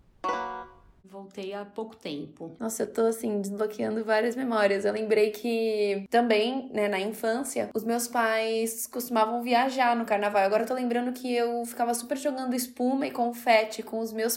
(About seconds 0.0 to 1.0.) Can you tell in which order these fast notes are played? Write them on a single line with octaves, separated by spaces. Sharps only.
F#3 B4 A#3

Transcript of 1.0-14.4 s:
voltei há pouco tempo. Nossa, eu tô assim, desbloqueando várias memórias. Eu lembrei que também, né, na infância, os meus pais costumavam viajar no carnaval. Agora eu tô lembrando que eu ficava super jogando espuma e confete com os meus